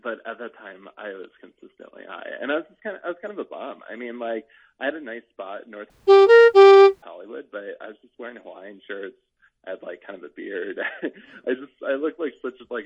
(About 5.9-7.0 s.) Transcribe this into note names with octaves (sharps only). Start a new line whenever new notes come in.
G4
A#4
G4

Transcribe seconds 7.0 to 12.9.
Hollywood, but I was just wearing Hawaiian shirts. I had like kind of a beard. I just I looked like such like